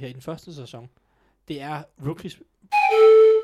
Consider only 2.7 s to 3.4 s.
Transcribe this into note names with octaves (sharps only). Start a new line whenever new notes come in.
G#5
G5
A4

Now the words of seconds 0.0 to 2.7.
her i den første sæson. Det er rookies,